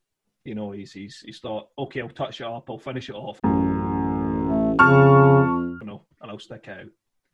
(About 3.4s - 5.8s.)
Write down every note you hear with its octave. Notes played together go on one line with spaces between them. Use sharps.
A1 F#2
A3
F2 C#3 A5 C#6 F6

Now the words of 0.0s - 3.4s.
you know, he's, he's, he's thought, okay, I'll touch it up, I'll finish it off